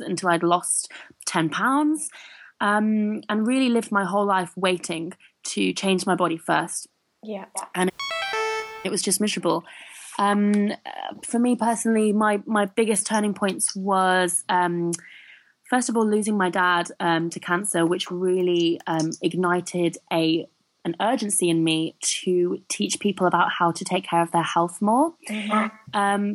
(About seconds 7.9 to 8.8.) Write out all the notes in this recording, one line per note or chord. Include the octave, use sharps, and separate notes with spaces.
C#6
E5
G5
A4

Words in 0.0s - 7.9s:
until i'd lost 10 pounds um, and really lived my whole life waiting to change my body first. Yeah. And